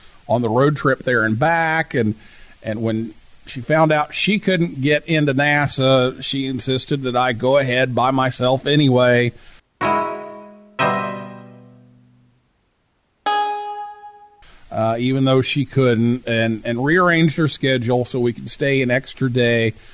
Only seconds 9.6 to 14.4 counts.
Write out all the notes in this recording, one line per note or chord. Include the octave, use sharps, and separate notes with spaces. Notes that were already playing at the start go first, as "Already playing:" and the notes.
G#3 E4 F#4
B2 G3 C5 D#5 E5
G#4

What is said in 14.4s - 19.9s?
uh, even though she couldn't, and, and rearranged her schedule so we could stay an extra day